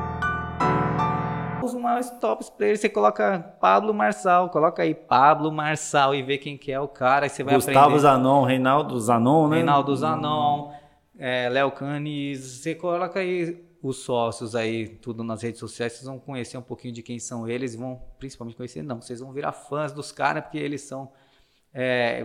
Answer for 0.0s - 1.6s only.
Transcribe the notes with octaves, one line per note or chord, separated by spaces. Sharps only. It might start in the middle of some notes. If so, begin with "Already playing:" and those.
Already playing: E1 E2 F#3 A3 A5 D6
D6 F#6
E1 E2 D3 F#3 A3 B5 E6
A5 D6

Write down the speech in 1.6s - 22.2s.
os mais tops players. Você coloca Pablo Marçal, coloca aí Pablo Marçal e vê quem que é o cara. E você vai Gustavo aprender. Zanon, Reinaldo Zanon, né? Reinaldo Zanon, é, Léo Canis. Você coloca aí os sócios aí, tudo nas redes sociais, vocês vão conhecer um pouquinho de quem são eles, vão principalmente conhecer, não, vocês vão virar fãs dos caras, porque eles são, é,